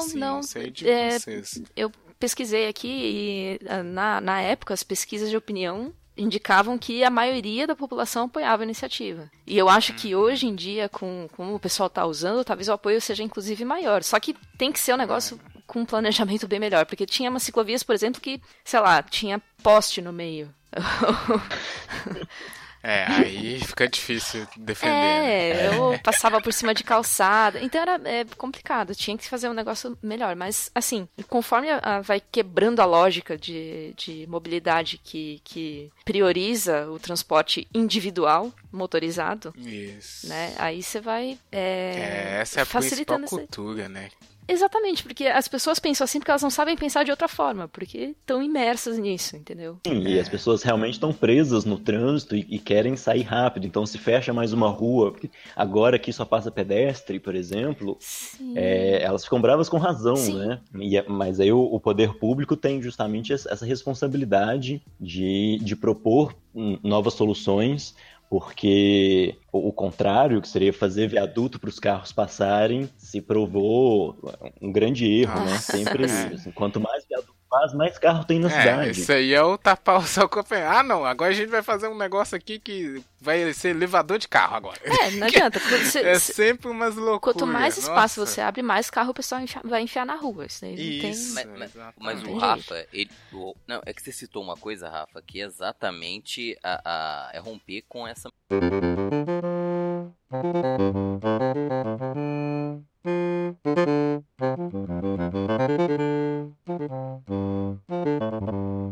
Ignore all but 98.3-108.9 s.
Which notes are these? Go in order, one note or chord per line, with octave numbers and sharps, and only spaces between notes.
G2
F2
G2
F2
G2
D3
F3
F3
C3
F3
F3
C3
G2
G2
A2
C3
D3
C3
A2
C3
D3
F3
D3
F3
D3
C3
F3
G2
F2
G2
F2
G2
A2
C3
D3
F3
D3
D3
F3
D3
C3
G2
F3
D3
A2
A2
G2
A2
G2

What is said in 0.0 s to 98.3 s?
assim, não, não sei de é, vocês. Eu pesquisei aqui e ah, na, na época as pesquisas de opinião indicavam que a maioria da população apoiava a iniciativa. E eu acho que uhum. hoje em dia, com como o pessoal está usando, talvez o apoio seja inclusive maior. Só que tem que ser um negócio com um planejamento bem melhor, porque tinha umas ciclovias, por exemplo, que, sei lá, tinha poste no meio. É, aí fica difícil defender. É, né? eu passava por cima de calçada. Então era é, complicado, tinha que fazer um negócio melhor. Mas, assim, conforme a, a, vai quebrando a lógica de, de mobilidade que, que prioriza o transporte individual, motorizado. Isso. Né, aí você vai. É, é, essa é a principal cultura, né? Exatamente, porque as pessoas pensam assim porque elas não sabem pensar de outra forma, porque estão imersas nisso, entendeu? Sim, e as pessoas realmente estão presas no trânsito e, e, querem sair rápido, então se fecha mais uma rua, agora que só passa pedestre, por exemplo, é, elas ficam bravas com razão, Sim. né? E, é, mas aí o, o, poder público tem justamente essa responsabilidade de, de propor novas soluções porque o, contrário, que seria fazer viaduto para os carros passarem, se provou um grande erro, né? Sempre, assim, quanto mais viaduto faz, mais carro tem na é, cidade. Isso aí é o tapar o sol com a Ah, não, agora a gente vai fazer um negócio aqui que vai ser elevador de carro agora. É, não adianta. Você, é sempre umas loucuras. Quanto mais espaço Nossa. você abre, mais carro o pessoal vai enfiar na rua. Isso, isso tem... Mas, mas, mas o Rafa, ele, o, não, é que você citou uma coisa, Rafa, que é exatamente a, a, é romper com essa